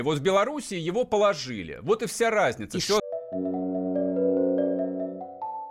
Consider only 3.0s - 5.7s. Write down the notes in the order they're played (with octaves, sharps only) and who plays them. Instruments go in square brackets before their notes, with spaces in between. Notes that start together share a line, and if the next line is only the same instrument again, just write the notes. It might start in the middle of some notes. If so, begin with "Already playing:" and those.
Already playing: [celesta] B4 D5
E5
[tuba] F#2 [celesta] E5
[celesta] E5
F#5
E5
D5
B4
C5
D5
E5
E5
F#5
A5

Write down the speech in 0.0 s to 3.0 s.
Вот в Беларуси его положили. Вот и вся разница. И все,